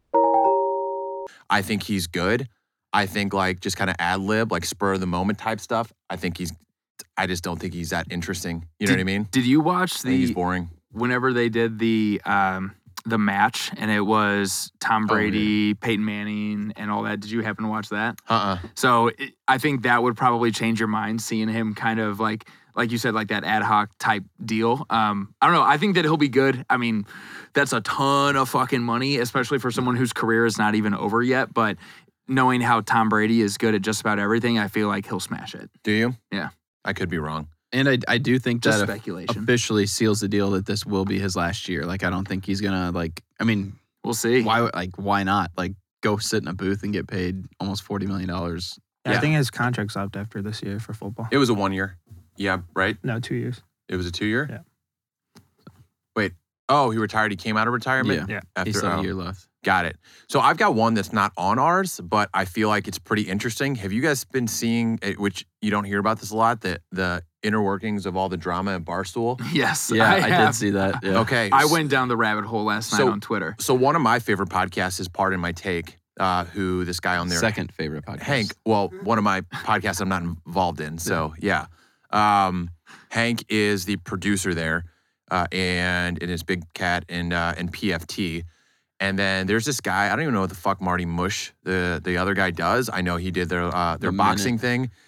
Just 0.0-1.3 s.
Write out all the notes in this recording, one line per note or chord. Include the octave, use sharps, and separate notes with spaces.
E4 A#4 C#5 A#5
G#5
G5
G4 C#5 A#5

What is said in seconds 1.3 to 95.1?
I think he's good. I think like just kind of ad lib, like spur of the moment type stuff. I think he's. I just don't think he's that interesting. You know what I mean? Did you watch the? he's boring. whenever they did the um the match and it was Tom Oh. Brady, Peyton Manning, and all that? Did you happen to watch that? Uh uh So it, I think that would probably change your mind seeing him kind of like like you said like that ad hoc type deal. Um, I don't know. I think that he'll be good. I mean, that's a ton of fucking money, especially for someone whose career is not even over yet. But knowing how Tom Brady is good at just about everything, I feel like he'll smash it. Do you? Yeah. I could be wrong. And I, I do think Just that speculation. officially seals the deal that this will be his last year. Like I don't think he's gonna like. I mean, We'll see. why like why not like go sit in a booth and get paid almost forty million dollars? Yeah, Yeah. I think his contract's up after this year for football. It was a one year. Yeah, right. No, two years. It was a two year. Yeah. Wait. Oh, he retired. He came out of retirement. Yeah, After, he still oh, a year left. got it. So I've got one that's not on ours, but I feel like it's pretty interesting. Have you guys been seeing, eh, which you don't hear about this a lot, that the inner workings of all the drama at Barstool? yes. Yeah, I, have. did see that. Yeah. Okay. I went down the rabbit hole last So- night on Twitter. So one of my favorite podcasts is Pardon My Take. Uh, who this guy on there? Second favorite podcast. Hank. Well, one of my podcasts I'm not involved in. So yeah, um, Hank is the producer there, uh, and it is Big Cat and uh, and PFT. And then there's this guy. I don't even know what the fuck Marty Mush, the the other guy, does. I know he did their uh, their The boxing thing,